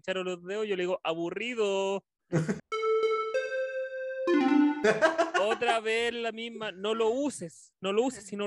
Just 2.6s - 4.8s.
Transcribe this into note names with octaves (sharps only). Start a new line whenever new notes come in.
A4
A4
C5
F4
D4
C4
D4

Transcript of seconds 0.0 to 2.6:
hincharon los dedos, yo le digo, aburrido.